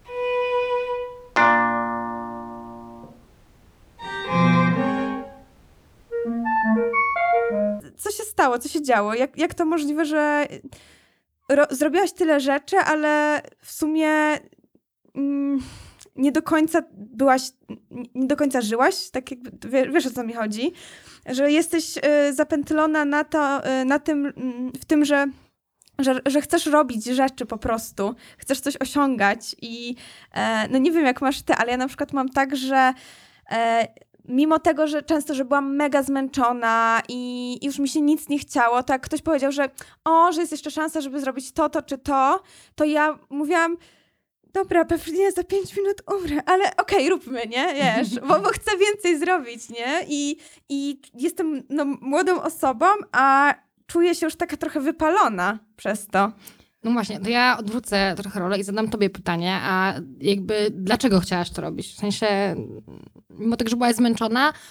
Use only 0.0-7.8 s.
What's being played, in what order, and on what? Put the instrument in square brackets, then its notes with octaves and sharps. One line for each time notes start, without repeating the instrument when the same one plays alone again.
[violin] B4
[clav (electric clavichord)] A#2 D4
[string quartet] G4 A#5
B2 F3 C5 G#5 D6 A#6
G#3 C4 G#4 A#4 C#5 G5
[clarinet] A#4
A#3
A5
A3
A#4
C#6
F5
A#4
G#3